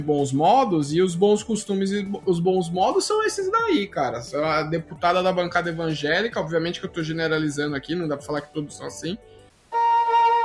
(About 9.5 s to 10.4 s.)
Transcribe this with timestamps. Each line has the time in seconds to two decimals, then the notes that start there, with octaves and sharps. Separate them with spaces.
9.72 A#4
10.10 A#4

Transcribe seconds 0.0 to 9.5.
e bons modos, e os bons costumes e os bons modos são esses daí, cara. A deputada da bancada evangélica, obviamente que eu tô generalizando aqui, não dá pra falar que todos são assim,